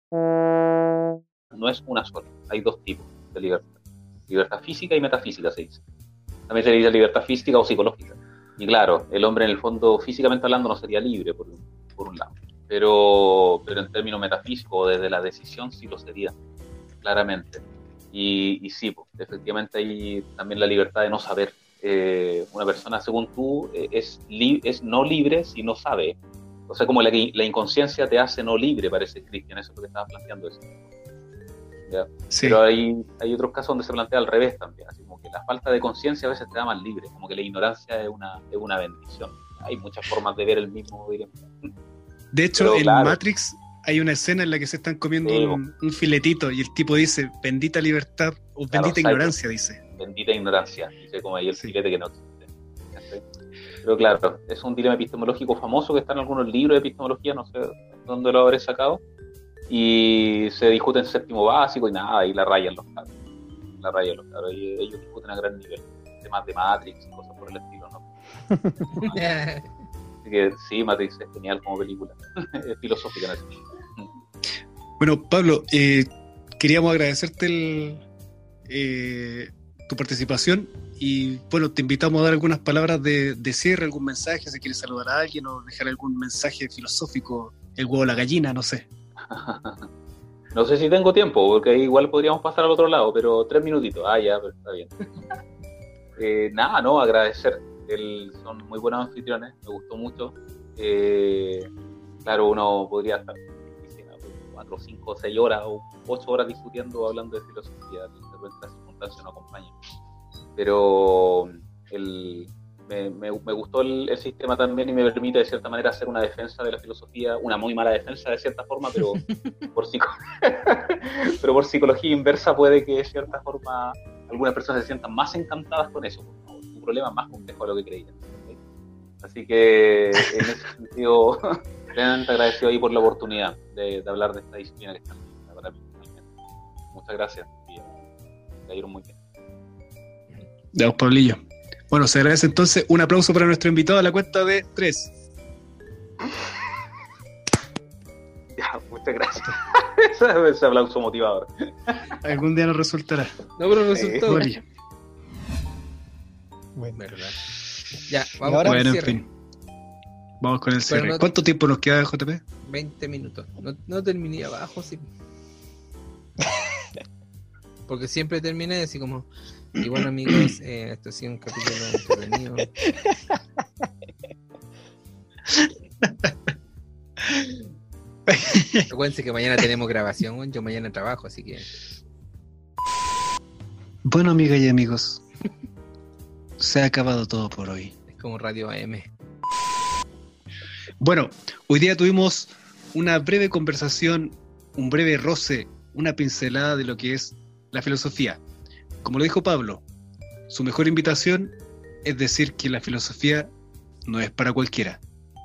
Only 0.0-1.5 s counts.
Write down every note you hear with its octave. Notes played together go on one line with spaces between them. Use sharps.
E3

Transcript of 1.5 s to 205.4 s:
no es una sola, hay dos tipos de libertad. Libertad física y metafísica se dice. También se dice libertad física o psicológica. Y claro, el hombre en el fondo, físicamente hablando, no sería libre, por, por un lado. Pero, pero en términos metafísicos, desde la decisión, sí lo sería, claramente. Y, y sí, pues, efectivamente hay también la libertad de no saber. Eh, una persona, según tú, eh, es, es no libre si no sabe. O sea, como la, la inconsciencia te hace no libre, parece, Cristian, eso es lo que estabas planteando. Eso. ¿Ya? Sí, Pero hay, hay otros casos donde se plantea al revés también, así como que la falta de conciencia a veces te da más libre, como que la ignorancia es una, es una bendición. Hay muchas formas de ver el mismo dilema. de hecho, pero en claro. Matrix hay una escena en la que se están comiendo Sí, un, un filetito y el tipo dice, bendita libertad o Claro, bendita ignorancia, dice. Bendita ignorancia, dice como ahí el Sí. filete que no existe. Pero claro, es un dilema epistemológico famoso que está en algunos libros de epistemología, no sé dónde lo habré sacado, y se discute en séptimo básico y nada, y la rayan los cabros. La rayan los cabros, y ellos discuten a gran nivel. Temas de Matrix y cosas por el estilo, ¿no? Así que sí, Matrix es genial como película. es filosófica en ese. Bueno, Pablo, eh, queríamos agradecerte el, eh, tu participación y bueno, te invitamos a dar algunas palabras de, de cierre, algún mensaje, si quieres saludar a alguien o dejar algún mensaje filosófico, el huevo o la gallina, no sé. No sé si tengo tiempo, porque igual podríamos pasar al otro lado, pero tres minutitos. Ah, ya, está bien. Eh, nada, no, agradecer. El- son muy buenos anfitriones, me gustó mucho. Eh, claro, uno podría estar qué sé, cuatro, cinco, seis horas o ocho horas discutiendo, hablando de filosofía, de repente las circunstancias no acompañan. Pero el, me, me- me gustó el, el sistema también y me permite de cierta manera hacer una defensa de la filosofía, una muy mala defensa de cierta forma, pero por, psico- pero por psicología inversa puede que de cierta forma algunas personas se sientan más encantadas con eso. Problema más complejo de lo que creían. ¿ok? Así que en ese sentido, plenamente agradecido ahí por la oportunidad de, de hablar de esta disciplina que está linda para mí. Muchas gracias. y, eh, cayeron muy bien. Ya, Pablillo. Bueno, se agradece entonces un aplauso para nuestro invitado a la cuenta de tres. Ya, muchas gracias. ese, aplauso motivador. Algún día nos resultará. No, pero Sí. resultó. Pablillo. Bueno, ¿Verdad? Ya, vamos ahora- Bueno, en fin. Vamos con el cierre. no- ¿Cuánto tiempo nos queda, JP? 20 minutos. No, no terminé abajo, sí. Porque siempre terminé así como. Y bueno, amigos, eh, esto ha sido un capítulo entretenido. Acuérdense que mañana tenemos grabación, yo mañana trabajo, así que. Bueno, amigas y amigos, se ha acabado todo por hoy. Es como Radio AM. Bueno, hoy día tuvimos una breve conversación, un breve roce, una pincelada de lo que es la filosofía. Como lo dijo Pablo, su mejor invitación es decir que la filosofía no es para cualquiera.